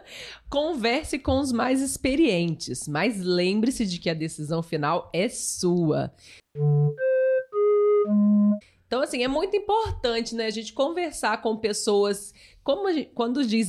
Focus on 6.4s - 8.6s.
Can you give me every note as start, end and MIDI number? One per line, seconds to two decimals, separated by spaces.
6.58 6.87 50
6.99 7.38 72
7.54 8.01 68
8.06 8.50 56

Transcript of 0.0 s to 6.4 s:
Converse com os mais experientes, mas lembre-se de que a decisão final é sua.